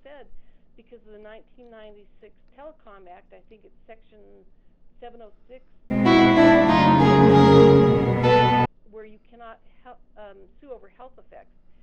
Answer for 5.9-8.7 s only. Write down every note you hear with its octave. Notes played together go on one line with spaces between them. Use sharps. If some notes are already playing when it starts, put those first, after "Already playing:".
Already playing: B2 G#3 C4
E4 F#4
D4 E4
F2 C#3 F#3 A3 D#4 F4
G#4 A#4
G#4 A#4
B2 G3 B3
A4 B4